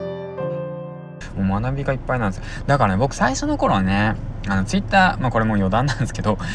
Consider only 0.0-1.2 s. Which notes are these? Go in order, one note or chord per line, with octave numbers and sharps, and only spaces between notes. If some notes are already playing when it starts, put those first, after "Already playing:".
Already playing: F2 C3 G3 D5
D3 F3 C5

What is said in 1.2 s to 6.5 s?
もう学びがいっぱいなんです。だからね僕最初の頃はねあのツイッターまあこれも余談なんですけど、